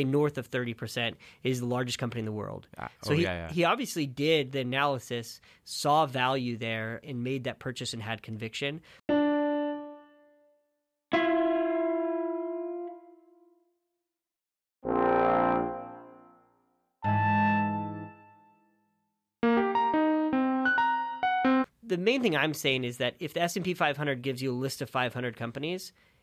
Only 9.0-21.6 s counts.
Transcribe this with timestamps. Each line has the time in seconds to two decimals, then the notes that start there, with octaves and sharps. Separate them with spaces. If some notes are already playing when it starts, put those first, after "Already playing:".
9.09 D4
11.13 E4 F4
14.86 A#1 C4
17.04 G#2 E3 A5
19.43 A#3
19.57 G4
19.75 A#5
19.94 D#4
20.33 C4
20.65 F#6
20.78 A#5
21.23 F#5
21.45 C4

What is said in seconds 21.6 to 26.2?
The main thing I'm saying is that if the S and P 500 gives you a list of 500 companies,